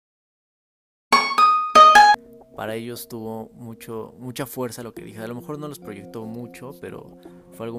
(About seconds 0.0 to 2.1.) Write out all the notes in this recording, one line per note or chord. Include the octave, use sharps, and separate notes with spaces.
C#6
D#6
D#5
G#5